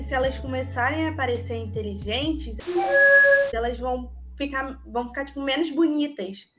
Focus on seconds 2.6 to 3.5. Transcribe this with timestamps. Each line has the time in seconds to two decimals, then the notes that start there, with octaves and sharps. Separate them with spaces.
2.67 F4
2.77 G5
2.87 C#5